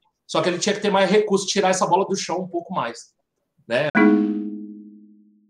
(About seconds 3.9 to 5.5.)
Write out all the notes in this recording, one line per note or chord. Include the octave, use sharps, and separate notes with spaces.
G#3 A3 B3 D#4 E4 G#4